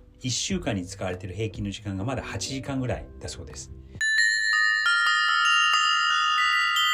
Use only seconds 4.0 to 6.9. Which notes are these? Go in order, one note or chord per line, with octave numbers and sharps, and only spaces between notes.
A6
A#6
D#6
F6
D#6
E6
F7
D#6
F#6
B6
B6
G7